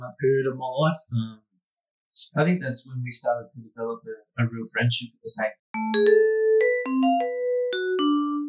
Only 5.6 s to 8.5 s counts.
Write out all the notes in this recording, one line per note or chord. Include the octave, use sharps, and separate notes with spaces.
A3
G#4
A4
B4
C4
F5
B4
F#4
D4